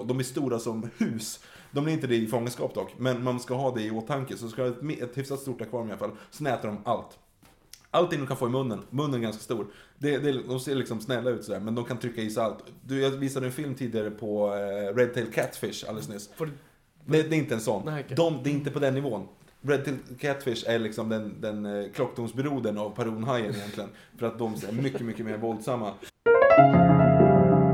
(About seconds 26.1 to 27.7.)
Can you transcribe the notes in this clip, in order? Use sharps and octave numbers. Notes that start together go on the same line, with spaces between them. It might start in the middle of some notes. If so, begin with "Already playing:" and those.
A#4
C5
C#5
E5
C#3 F5
F2
F5
C#3
E5
F2
G3
F2
C#3